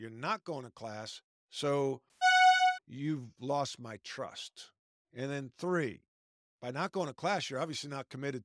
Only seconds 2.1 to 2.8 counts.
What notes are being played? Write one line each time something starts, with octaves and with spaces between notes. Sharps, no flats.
F#5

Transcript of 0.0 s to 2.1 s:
you're not going to class, so